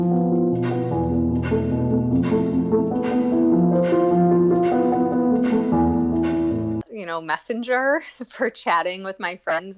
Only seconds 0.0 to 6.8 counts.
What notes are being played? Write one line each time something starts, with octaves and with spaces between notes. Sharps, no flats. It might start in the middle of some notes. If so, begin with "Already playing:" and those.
Already playing: F3 F4
B3
F4
B2
B3
E2
E2
B2
A3
B2
A3
F2
A3
F2
A3
B3
B3
E4
F3
C5
F4
F3
F4
F4
B3
B3
B3
A3
A3
E2
E2
E4
E4
A2